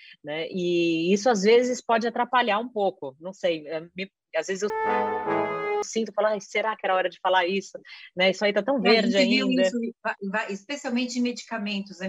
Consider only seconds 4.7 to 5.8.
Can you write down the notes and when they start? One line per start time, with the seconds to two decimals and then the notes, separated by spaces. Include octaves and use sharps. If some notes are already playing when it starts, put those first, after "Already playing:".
Already playing: A4
4.85 G#2 G#3 B3
5.25 A2 E3 G#3 G#4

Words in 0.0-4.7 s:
Né? E isso às vezes pode atrapalhar um pouco, não sei, é, me, às vezes eu